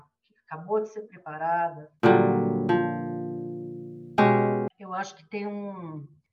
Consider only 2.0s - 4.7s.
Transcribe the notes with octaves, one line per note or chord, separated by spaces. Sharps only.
A#2 D3 F#3 G3
F3
B2 G#3 C#4 G4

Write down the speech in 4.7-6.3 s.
Eu acho que tem um